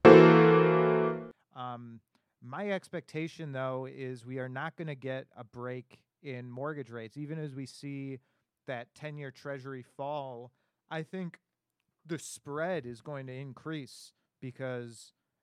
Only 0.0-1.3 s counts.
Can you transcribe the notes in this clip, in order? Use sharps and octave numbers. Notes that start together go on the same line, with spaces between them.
E3 A#3 F#4 A4 C5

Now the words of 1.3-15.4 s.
Um, my expectation though is we are not going to get a break in mortgage rates, even as we see that 10-year treasury fall. I think the spread is going to increase because